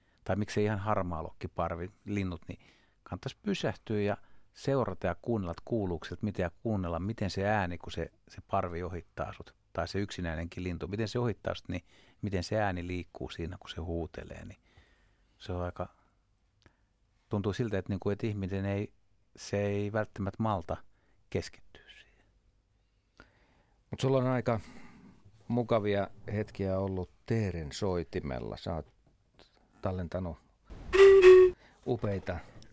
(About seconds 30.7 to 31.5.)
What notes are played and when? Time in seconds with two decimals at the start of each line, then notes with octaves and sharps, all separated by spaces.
30.94 F#4
30.97 G4
31.22 F#4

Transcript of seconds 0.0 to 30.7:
tai miksei ihan harmaalokkiparvi, linnut, niin kannattaisi pysähtyä ja seurata ja kuunnella, että kuuluuko että miten ja kuunnella, miten se ääni, kun se, se parvi ohittaa sut, tai se yksinäinenkin lintu, miten se ohittaa sut, niin miten se ääni liikkuu siinä, kun se huutelee, niin se on aika, tuntuu siltä, että, niin kuin, että ihminen ei, se ei välttämättä malta keskittyä siihen. Mutta sulla on aika mukavia hetkiä ollut Teeren soitimella. Sä oot tallentanut